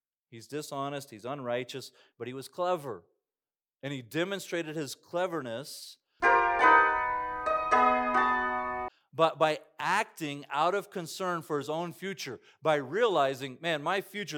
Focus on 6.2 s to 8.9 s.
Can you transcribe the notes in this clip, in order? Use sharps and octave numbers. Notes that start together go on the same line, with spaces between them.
F4 G4 A#4 C5
D#4 B4 F#5 A5
D#5
B3 G#4 D#5
F#4 A5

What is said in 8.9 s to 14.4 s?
but by acting out of concern for his own future, by realizing, man, my future